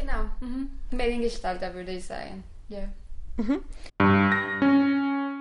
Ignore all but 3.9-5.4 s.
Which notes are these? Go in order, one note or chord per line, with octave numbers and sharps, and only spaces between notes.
G2
A#6
C#4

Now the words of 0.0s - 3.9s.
Genau, mhm. Mediengestalter würde ich sagen, ja. Yeah. Mhm.